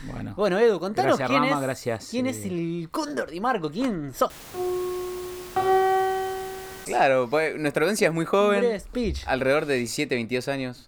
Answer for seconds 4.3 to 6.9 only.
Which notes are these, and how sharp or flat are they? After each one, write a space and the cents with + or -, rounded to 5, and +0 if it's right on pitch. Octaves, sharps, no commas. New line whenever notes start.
F#4 -35
F#4 +45